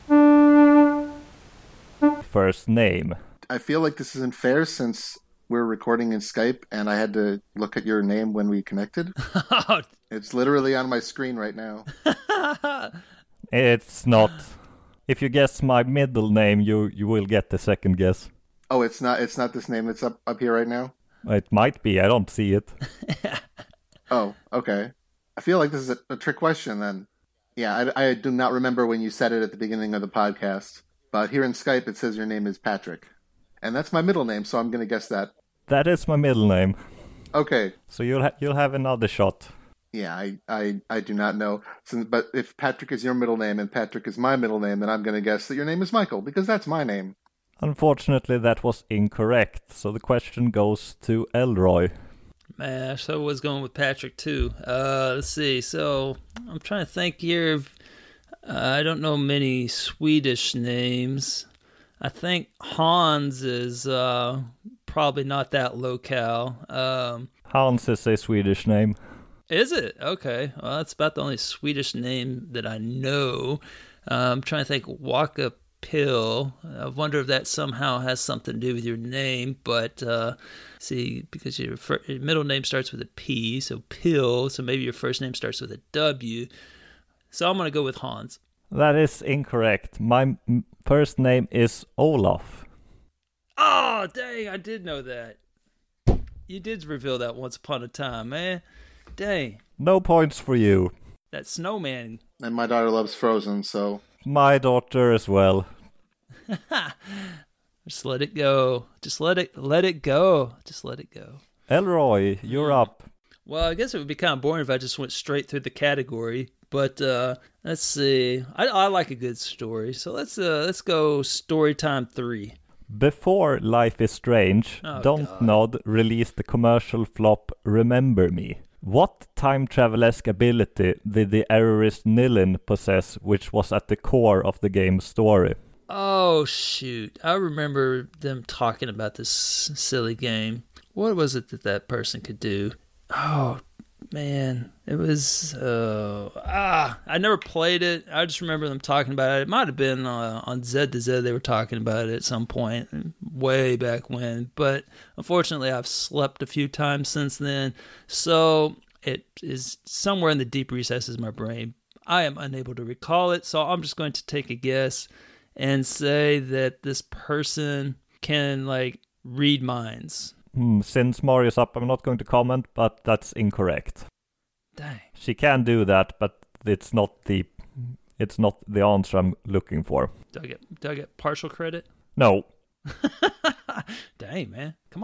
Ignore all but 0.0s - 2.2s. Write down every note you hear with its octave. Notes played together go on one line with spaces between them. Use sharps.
D4
D4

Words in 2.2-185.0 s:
first name? I feel like this isn't fair since we're recording in Skype and I had to look at your name when we connected. It's literally on my screen right now. It's not. If you guess my middle name, you you will get the second guess. Oh, it's not. It's not this name It's up up here right now. It might be. I don't see it. Oh, okay. I feel like this is a, a trick question then. Yeah, I, I do not remember when you said it at the beginning of the podcast, but here in Skype it says your name is Patrick, and that's my middle name, so I'm going to guess that. That is my middle name. Okay. So you'll ha- you'll have another shot. Yeah, I, I, I do not know. Since, but if Patrick is your middle name and Patrick is my middle name, then I'm going to guess that your name is Michael because that's my name. Unfortunately, that was incorrect. So the question goes to Elroy. Man, so I was going with Patrick too. Uh, let's see. So I'm trying to think here. Of, uh, I don't know many Swedish names. I think Hans is uh, probably not that locale. Um, Hans is a Swedish name. is it okay? Well, that's about the only Swedish name that I know. Uh, I'm trying to think. Waka Pill. I wonder if that somehow has something to do with your name. But uh, see, because your, your middle name starts with a P, so Pill. So maybe your first name starts with a W. So I'm gonna go with Hans. That is incorrect. My m- first name is Olaf. Oh, dang, I did know that. You did reveal that once upon a time, man. Dang. No points for you. That snowman. And my daughter loves Frozen, so My daughter as well. Just let it go. Just let it let it go. Just let it go. Elroy, you're hmm. up. Well, I guess it would be kind of boring if I just went straight through the category. But uh, let's see. I, I like a good story, so let's uh, let's go story time three. Before Life is Strange, Oh, Don't God. Nod released the commercial flop Remember Me. What time travel-esque ability did the errorist Nilin possess which was at the core of the game's story? Oh shoot! I remember them talking about this silly game. What was it that that person could do? Oh man, it was uh, ah. I never played it. I just remember them talking about it. It might have been uh, on Z to Z. They were talking about it at some point, way back when. But unfortunately, I've slept a few times since then, so it is somewhere in the deep recesses of my brain. I am unable to recall it, so I'm just going to take a guess and say that this person can like read minds. Hmm, since Mario's up, I'm not going to comment, but that's incorrect. Dang. She can do that, but it's not the it's not the answer I'm looking for. Do I get do I get partial credit? No. Dang man. Come